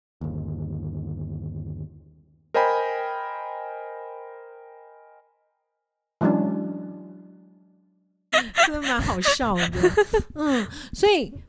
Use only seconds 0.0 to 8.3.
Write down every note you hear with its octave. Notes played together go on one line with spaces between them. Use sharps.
G1 D#2
A#4 C5 D#5 G5 G#5 B5
E3 F#3 G#3 C#4 D4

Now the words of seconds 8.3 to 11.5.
真的蛮好笑的。嗯，所以